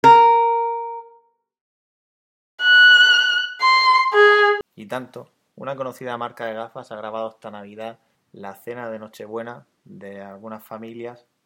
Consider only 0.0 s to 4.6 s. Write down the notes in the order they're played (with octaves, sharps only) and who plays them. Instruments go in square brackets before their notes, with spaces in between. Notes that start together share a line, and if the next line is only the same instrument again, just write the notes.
[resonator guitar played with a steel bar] A#4
[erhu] F#6
C6
G#4